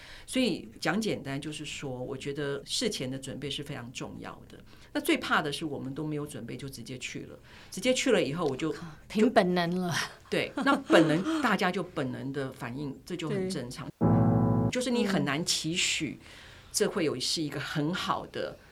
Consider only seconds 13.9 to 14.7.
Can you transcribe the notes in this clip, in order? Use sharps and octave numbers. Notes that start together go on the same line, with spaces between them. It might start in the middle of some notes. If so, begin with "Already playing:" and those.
B1 A2 E3 A3